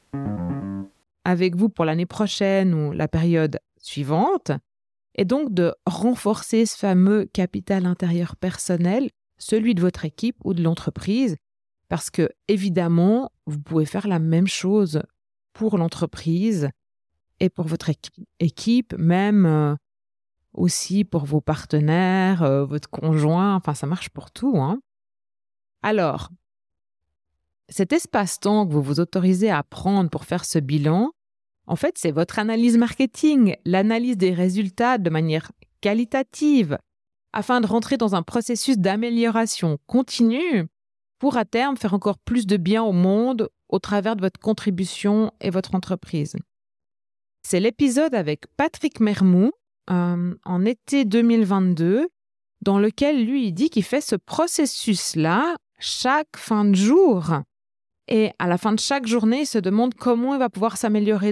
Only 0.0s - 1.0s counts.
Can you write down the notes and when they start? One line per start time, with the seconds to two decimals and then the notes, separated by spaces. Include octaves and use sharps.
0.14 C#3
0.26 G#2
0.38 F2
0.50 C#3
0.62 G2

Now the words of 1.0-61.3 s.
avec vous pour l'année prochaine ou la période suivante, et donc de renforcer ce fameux capital intérieur personnel, celui de votre équipe ou de l'entreprise, parce que évidemment, vous pouvez faire la même chose pour l'entreprise et pour votre équipe, même euh, aussi pour vos partenaires, euh, votre conjoint, enfin ça marche pour tout. Hein. Alors, cet espace-temps que vous vous autorisez à prendre pour faire ce bilan, en fait, c'est votre analyse marketing, l'analyse des résultats de manière qualitative, afin de rentrer dans un processus d'amélioration continue pour à terme faire encore plus de bien au monde au travers de votre contribution et votre entreprise. C'est l'épisode avec Patrick Mermou euh, en été 2022 dans lequel lui il dit qu'il fait ce processus-là chaque fin de jour et à la fin de chaque journée, il se demande comment il va pouvoir s'améliorer